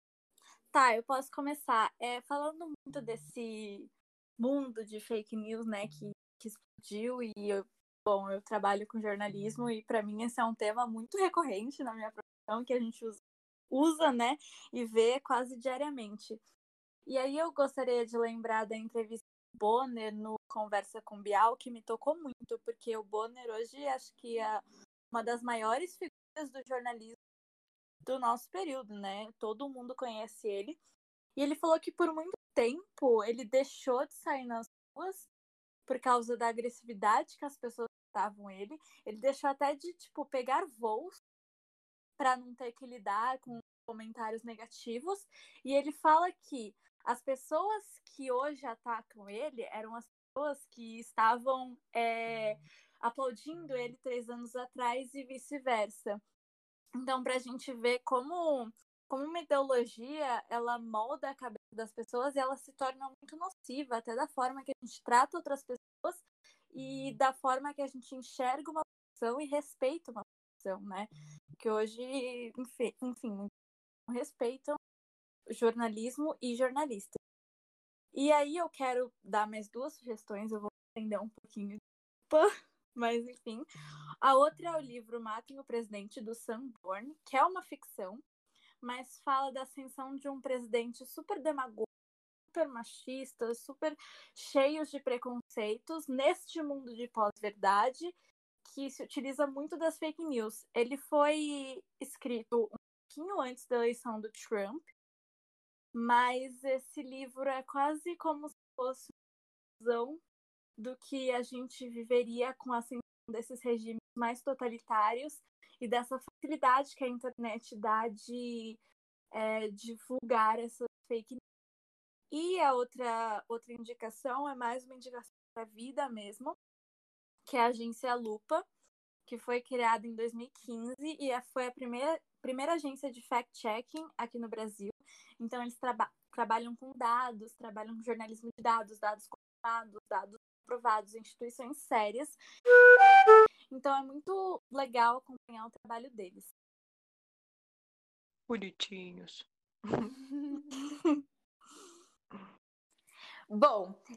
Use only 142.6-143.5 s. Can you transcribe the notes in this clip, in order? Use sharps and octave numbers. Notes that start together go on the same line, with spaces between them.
B4
G5
A4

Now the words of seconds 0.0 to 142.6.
Tá, eu posso começar. É, falando muito desse mundo de fake news, né, que, que explodiu e eu, bom, eu trabalho com jornalismo e para mim esse é um tema muito recorrente na minha profissão que a gente usa, usa, né, e vê quase diariamente. E aí eu gostaria de lembrar da entrevista do Bonner no Conversa com Bial, que me tocou muito, porque o Bonner hoje acho que é uma das maiores figuras do jornalismo do nosso período, né? Todo mundo conhece ele. E ele falou que por muito tempo ele deixou de sair nas ruas por causa da agressividade que as pessoas tratavam ele. Ele deixou até de, tipo, pegar voos para não ter que lidar com comentários negativos. E ele fala que as pessoas que hoje atacam ele eram as pessoas que estavam é, aplaudindo ele três anos atrás e vice-versa. Então, para a gente ver como, como uma ideologia ela molda a cabeça das pessoas e ela se torna muito nociva, até da forma que a gente trata outras pessoas e da forma que a gente enxerga uma profissão e respeita uma profissão, né? Que hoje, enfim, enfim respeitam jornalismo e jornalista. E aí eu quero dar mais duas sugestões, eu vou entender um pouquinho, mas enfim. A outra é o livro Matem o Presidente do Sanborn, que é uma ficção, mas fala da ascensão de um presidente super demagogo, super machista, super cheio de preconceitos neste mundo de pós-verdade que se utiliza muito das fake news. Ele foi escrito um pouquinho antes da eleição do Trump, mas esse livro é quase como se fosse uma visão do que a gente viveria com a ascensão desses regimes mais totalitários e dessa facilidade que a internet dá de é, divulgar essas fake. E a outra, outra indicação é mais uma indicação da vida mesmo, que é a agência Lupa, que foi criada em 2015 e é, foi a primeira, primeira agência de fact-checking aqui no Brasil. Então, eles traba trabalham com dados, trabalham com jornalismo de dados, dados confirmados, dados aprovados, instituições sérias.